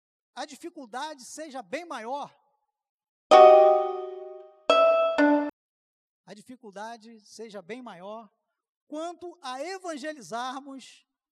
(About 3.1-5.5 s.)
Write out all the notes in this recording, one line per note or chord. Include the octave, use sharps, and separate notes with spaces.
F#4 G4 D#5
E5
D4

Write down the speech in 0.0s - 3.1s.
a dificuldade seja bem maior,